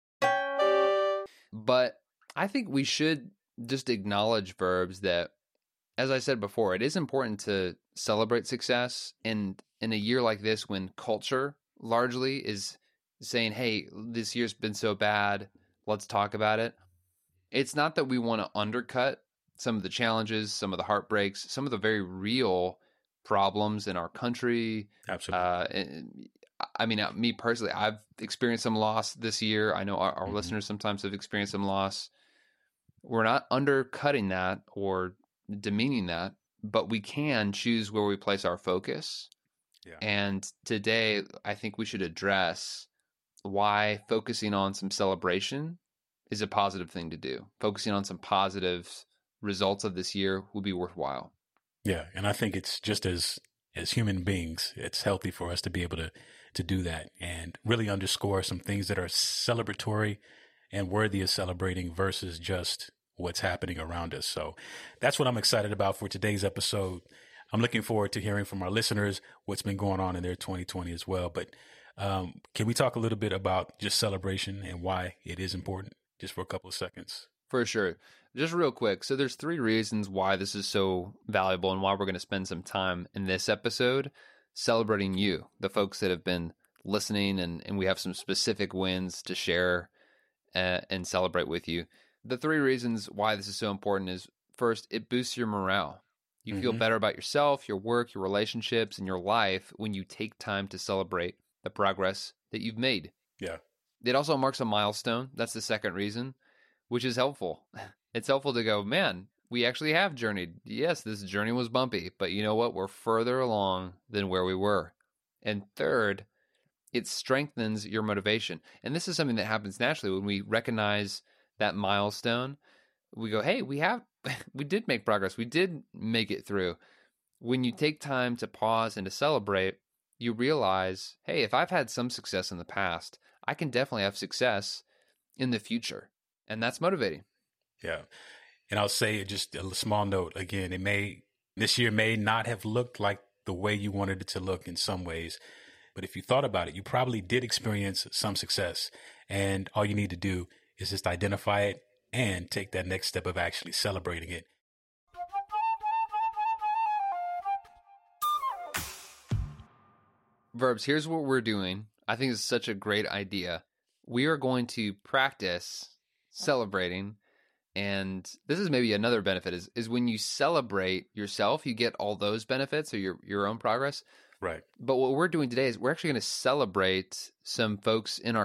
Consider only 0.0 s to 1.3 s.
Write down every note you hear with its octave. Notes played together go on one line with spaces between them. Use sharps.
C#4 G5
G4 D5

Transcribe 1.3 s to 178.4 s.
But I think we should just acknowledge verbs that, as I said before, it is important to celebrate success. And in a year like this, when culture largely is saying, hey, this year's been so bad, let's talk about it. It's not that we want to undercut some of the challenges, some of the heartbreaks, some of the very real problems in our country, Absolutely. uh, I mean, uh, me personally, I've experienced some loss this year. I know our, our Mhm. listeners sometimes have experienced some loss. We're not undercutting that or demeaning that, but we can choose where we place our focus. Yeah. And today, I think we should address why focusing on some celebration is a positive thing to do. Focusing on some positive results of this year would be worthwhile. Yeah, and I think it's just as as human beings, it's healthy for us to be able to to do that and really underscore some things that are celebratory and worthy of celebrating versus just what's happening around us. So that's what I'm excited about for today's episode. I'm looking forward to hearing from our listeners what's been going on in their 2020 as well. But um, can we talk a little bit about just celebration and why it is important, just for a couple of seconds? For sure. Just real quick. So there's three reasons why this is so valuable and why we're going to spend some time in this episode celebrating you, the folks that have been listening and, and we have some specific wins to share uh, and celebrate with you. The three reasons why this is so important is first, it boosts your morale. You feel Mhm. better about yourself, your work, your relationships, and your life when you take time to celebrate the progress that you've made. Yeah. It also marks a milestone. That's the second reason, which is helpful. It's helpful to go, man, we actually have journeyed. Yes, this journey was bumpy, but you know what? We're further along than where we were. And third, it strengthens your motivation. And this is something that happens naturally when we recognize that milestone. We go, hey, we have, we did make progress. We did make it through. When you take time to pause and to celebrate, you realize, hey, if I've had some success in the past, I can definitely have success in the future. And that's motivating. Yeah. And I'll say just a small note again, it may, this year may not have looked like the way you wanted it to look in some ways. But if you thought about it, you probably did experience some success. And all you need to do is just identify it and take that next step of actually celebrating it. Verbs, here's what we're doing. I think it's such a great idea. We are going to practice celebrating. And this is maybe another benefit is, is when you celebrate yourself, you get all those benefits or your, your own progress. Right. But what we're doing today is we're actually going to celebrate some folks in our